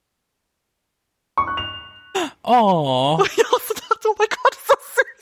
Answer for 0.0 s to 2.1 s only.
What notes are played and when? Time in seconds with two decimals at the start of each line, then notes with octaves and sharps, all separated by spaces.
1.38 C#6
1.47 F#6
1.57 F7